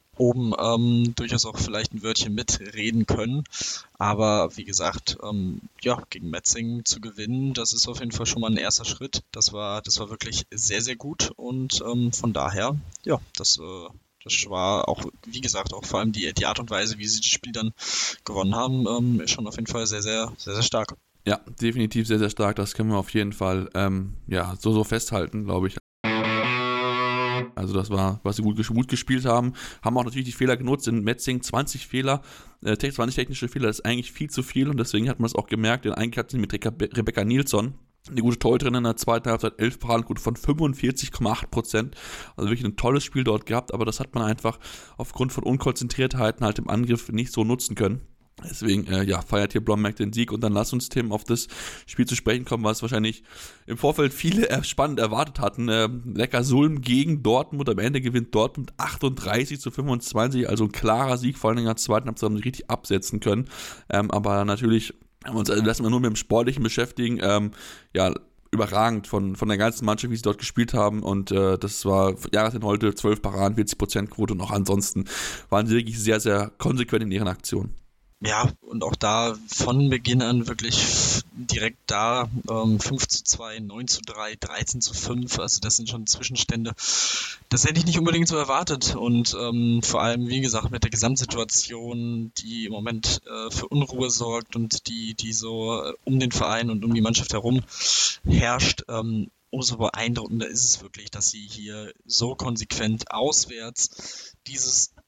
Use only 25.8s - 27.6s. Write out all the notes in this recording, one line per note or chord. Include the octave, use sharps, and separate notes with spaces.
A2
A2
B2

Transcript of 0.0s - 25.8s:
oben ähm, durchaus auch vielleicht ein Wörtchen mitreden können. Aber wie gesagt, ähm, ja, gegen Metzing zu gewinnen, das ist auf jeden Fall schon mal ein erster Schritt. Das war, das war wirklich sehr, sehr gut und ähm, von daher, ja, das, äh, das war auch, wie gesagt, auch vor allem die, die Art und Weise, wie sie das Spiel dann gewonnen haben, ähm, ist schon auf jeden Fall sehr, sehr, sehr, sehr stark. Ja, definitiv sehr, sehr stark. Das können wir auf jeden Fall ähm, ja, so, so festhalten, glaube ich.